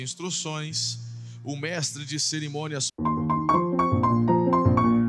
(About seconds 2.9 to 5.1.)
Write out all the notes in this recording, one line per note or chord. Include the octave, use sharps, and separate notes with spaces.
D#2
C6
D#2
C6
D#3
C#6
F3 C6
C4
C#6
A#1
C6
A#2
F3 A#5
C4
C6
A#1
C#6
A#2